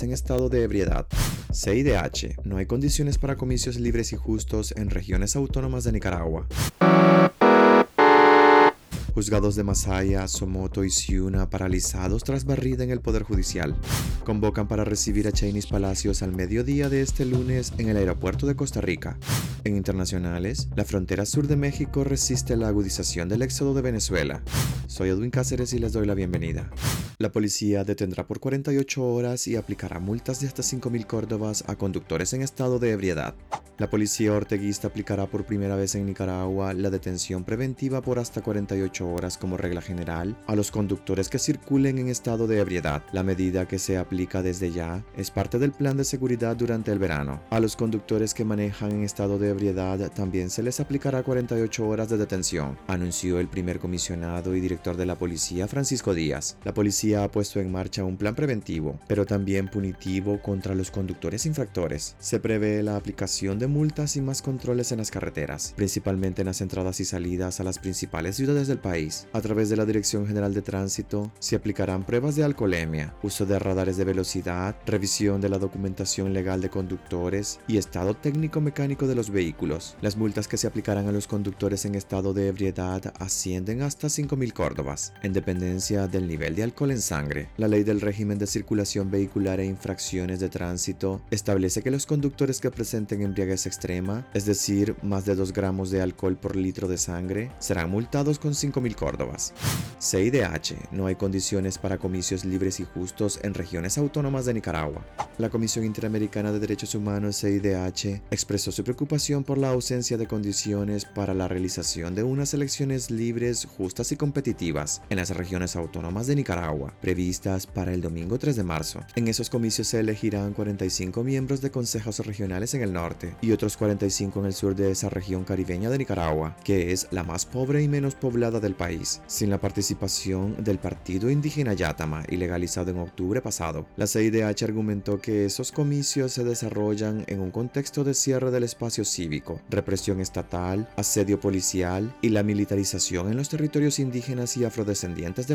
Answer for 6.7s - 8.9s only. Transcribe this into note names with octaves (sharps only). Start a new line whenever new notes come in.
E3 F#3 C#4 D5
G#3 B3 E4 F#4 A#4 D5
D4 F#4 G#4 A4 A#5 C6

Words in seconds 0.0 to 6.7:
en estado de ebriedad. CIDH. No hay condiciones para comicios libres y justos en regiones autónomas de Nicaragua.